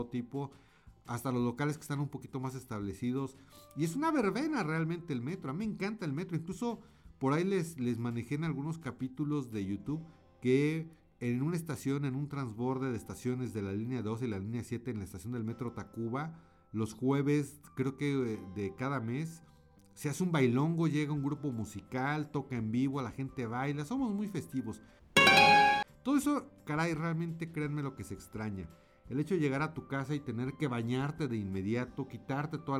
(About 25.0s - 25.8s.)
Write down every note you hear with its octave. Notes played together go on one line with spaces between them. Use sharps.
C#5
G5
G#5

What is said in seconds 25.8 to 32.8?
Todo eso, caray, realmente créanme lo que se extraña. El hecho de llegar a tu casa y tener que bañarte de inmediato, quitarte toda